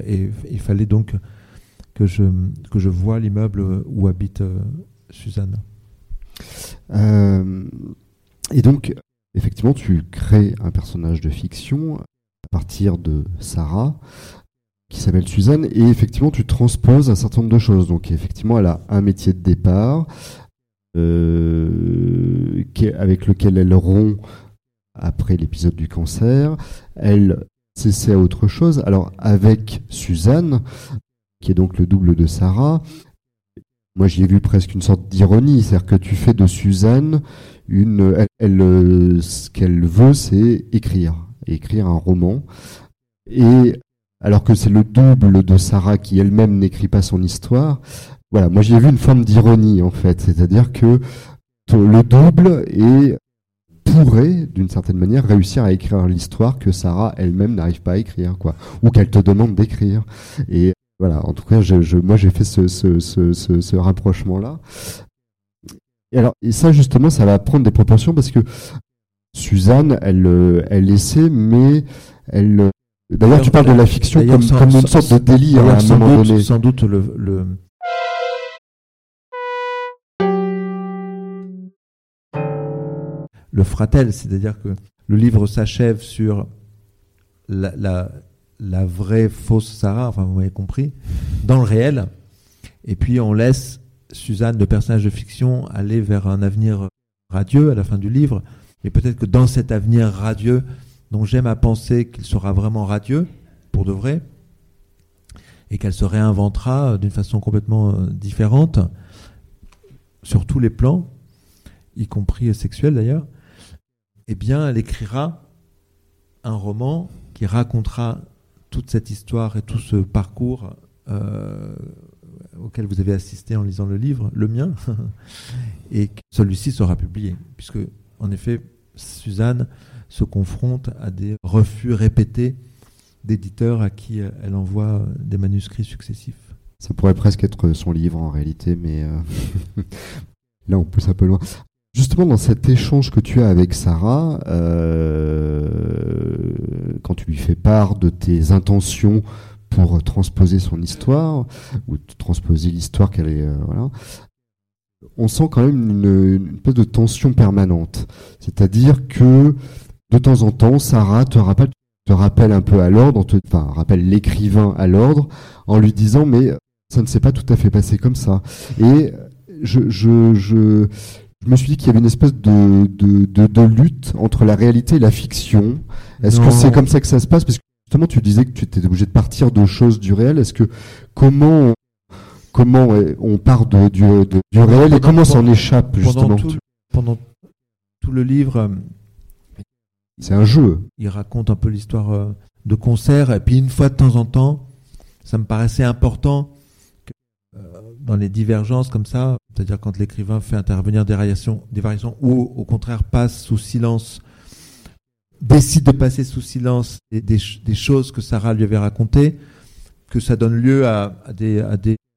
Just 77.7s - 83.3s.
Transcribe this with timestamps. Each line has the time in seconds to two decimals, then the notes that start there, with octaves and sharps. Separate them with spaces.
77.83 B4 C5 E5 F5
79.34 B4
80.20 F#3 G4
82.33 A1 D3 C4 D#7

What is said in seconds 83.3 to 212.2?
le fratel, c'est-à-dire que le livre s'achève sur la, la, la, vraie fausse Sarah, enfin vous m'avez compris, dans le réel, et puis on laisse Suzanne, le personnage de fiction, aller vers un avenir radieux à la fin du livre, et peut-être que dans cet avenir radieux, dont j'aime à penser qu'il sera vraiment radieux, pour de vrai, et qu'elle se réinventera d'une façon complètement euh, différente, sur tous les plans, y compris sexuel d'ailleurs, eh bien, elle écrira un roman qui racontera toute cette histoire et tout ce parcours euh, auquel vous avez assisté en lisant le livre, le mien, et celui-ci sera publié, puisque, en effet, Suzanne se confronte à des refus répétés d'éditeurs à qui euh, elle envoie des manuscrits successifs. Ça pourrait presque être son livre en réalité, mais euh, là on pousse un peu loin. Justement, dans cet échange que tu as avec Sarah, quand tu lui fais part de tes intentions pour transposer son histoire, ou transposer l'histoire qu'elle est, voilà, on sent quand même une, une espèce de tension permanente. C'est-à-dire que de temps en temps, Sarah te rappelle, te rappelle un peu à l'ordre, enfin rappelle l'écrivain à l'ordre, en lui disant mais ça ne s'est pas tout à fait passé comme ça. Et je, je, je, je me suis dit qu'il y avait une espèce de, de, de, de, lutte entre la réalité et la fiction. Est-ce que c'est comme ça que ça se passe? Parce que justement, tu disais que tu étais obligé de partir de choses du réel. Est-ce que comment comment on part de, du, du réel et comment s'en échappe justement? pendant tout, le livre, euh, c'est un jeu. Il raconte un peu l'histoire euh, de concert et puis une fois de temps en temps, ça me paraissait important dans les divergences comme ça, c'est-à-dire quand l'écrivain fait intervenir des variations, des variations ou au contraire passe sous silence, décide de passer sous silence des, des, choses que Sarah lui avait racontées, que ça donne lieu à, des, à, des,